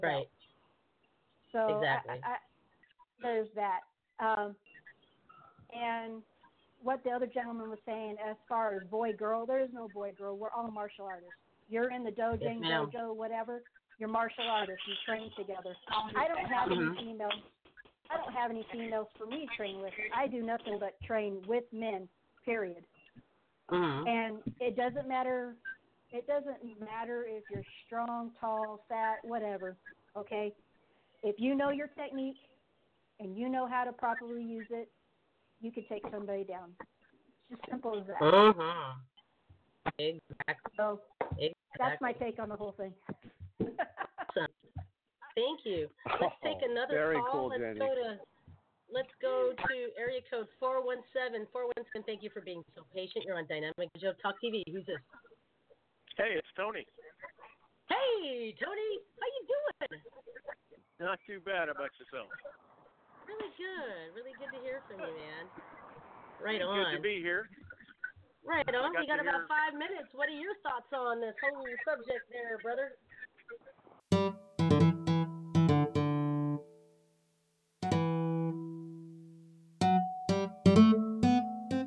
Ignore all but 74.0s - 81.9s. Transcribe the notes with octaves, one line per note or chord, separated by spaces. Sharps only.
G3
E3
D3
E3
E3
E3
D3
D3
F#3
E3
F#3
G3
G3
A3
B3
C4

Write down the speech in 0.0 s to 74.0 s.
Right. So Exactly. I, I, there's that. Um, and what the other gentleman was saying, as far as boy girl, there is no boy girl. We're all martial artists. You're in the dojo, Yes, ma'am. dojo, whatever. You're martial artists. You train together. I don't have Mhm. any females. I don't have any females for me to train with. I do nothing but train with men. Period. Mhm. And it doesn't matter. It doesn't matter if you're strong, tall, fat, whatever. Okay. If you know your technique and you know how to properly use it, you could take somebody down. It's just simple as that. Mhm. Exactly. So Exactly. that's my take on the whole thing. Awesome. Thank you. Let's take another Very call. cool, let's Jenny. go to let's go to area code four one seven. Four one seven. Thank you for being so patient. You're on Dynamic Dojo Talk TV. Who's this? Hey, it's Tony. Hey, Tony. How you doing? Not too bad. How about yourself? Really good. Really good to hear from you, man. Right on. Good to be here. Right on. got We got about hear- five minutes. What are your thoughts on this whole subject there, brother?